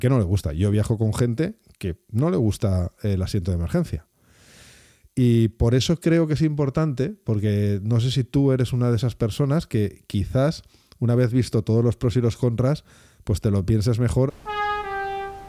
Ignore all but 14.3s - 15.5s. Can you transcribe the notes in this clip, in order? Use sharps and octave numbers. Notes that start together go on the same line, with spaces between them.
G#4
G4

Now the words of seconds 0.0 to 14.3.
que no le gusta. Yo viajo con gente que no le gusta el asiento de emergencia. Y por eso creo que es importante, porque no sé si tú eres una de esas personas que quizás, una vez visto todos los pros y los contras, pues te lo pienses mejor